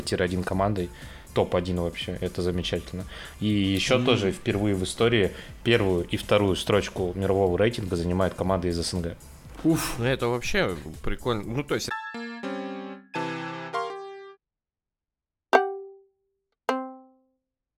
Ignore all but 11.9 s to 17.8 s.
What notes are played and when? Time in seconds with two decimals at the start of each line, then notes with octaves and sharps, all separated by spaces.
11.91 A5 E6 G#6 A6
12.14 A#3
12.43 G3 C4 C#4
13.14 C3 E3 A5 G#6 D#7
13.73 G4 A#4 F5 C6 C#6
13.90 G4
15.53 G4 F#5
16.69 C4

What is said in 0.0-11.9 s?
тир-1 командой топ-1 вообще, это замечательно. И еще mm-hmm. тоже впервые в истории первую и вторую строчку мирового рейтинга занимает команда из СНГ. Уф. Ну это вообще прикольно. Ну то есть